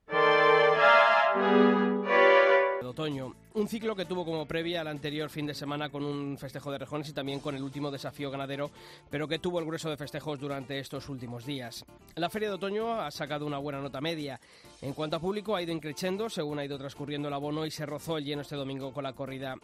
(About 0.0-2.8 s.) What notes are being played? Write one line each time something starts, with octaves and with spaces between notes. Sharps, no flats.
D#3 A4 D5 G5 C6
D5 E5 F5 G#5 A#5 C6
G3 B3 G#4
F4 G4 B4 C#5 D5